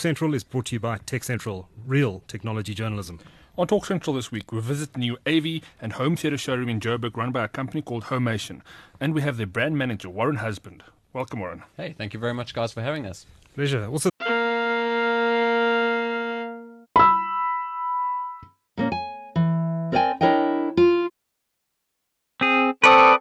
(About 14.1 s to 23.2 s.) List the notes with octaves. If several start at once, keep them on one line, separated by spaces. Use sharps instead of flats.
A#3 F5
B5 E6
A#2 A#3 C#4
G#5
E3
C4 A#4 D5 D#5 G5 G#5
D4 E4 A#4 C#5 D#5 G5
F4
C4 G#4
C4 A4 B4 D5 C#6 D#6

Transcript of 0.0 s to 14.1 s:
Central is brought to you by Tech Central, real technology journalism. On Talk Central this week, we visit the new AV and home theatre showroom in Joburg run by a company called Homemation. And we have their brand manager, Warren Husband. Welcome, Warren. Hey, thank you very much, guys, for having us. Pleasure. Also